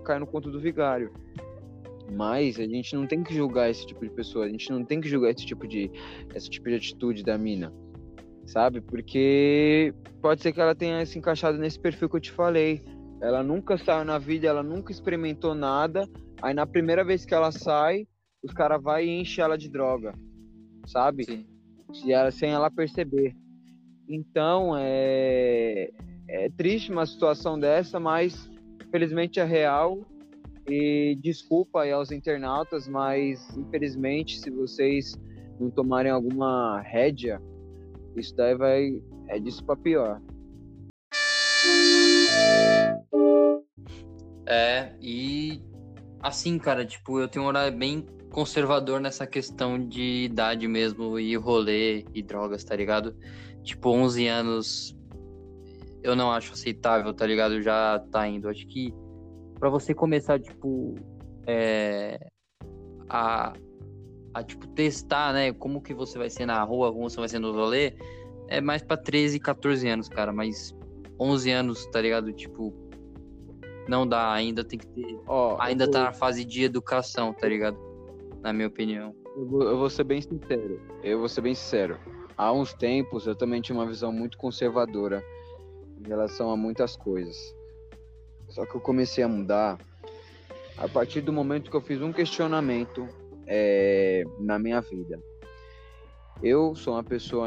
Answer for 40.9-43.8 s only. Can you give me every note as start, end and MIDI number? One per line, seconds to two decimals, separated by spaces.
41.14 42.92 61
41.14 42.92 74
41.65 42.25 62
41.65 42.25 65
42.28 42.93 33
42.28 42.93 76
43.14 43.52 62
43.14 43.52 68
43.14 43.52 74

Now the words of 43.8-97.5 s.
É, e assim, cara, tipo, eu tenho um horário bem conservador nessa questão de idade mesmo, e rolê e drogas, tá ligado? Tipo, 11 anos eu não acho aceitável, tá ligado? Já tá indo. Acho que pra você começar, tipo, é, a, a, tipo, testar, né, como que você vai ser na rua, como você vai ser no rolê, é mais pra 13, 14 anos, cara, mas 11 anos, tá ligado? Tipo, não dá, ainda tem que ter Ó, ainda eu, tá na fase de educação, tá ligado? Na minha opinião. eu vou, eu vou ser bem sincero. Eu vou ser bem sincero. Há uns tempos eu também tinha uma visão muito conservadora em relação a muitas coisas. Só que eu comecei a mudar a partir do momento que eu fiz um questionamento é, na minha vida. Eu sou uma pessoa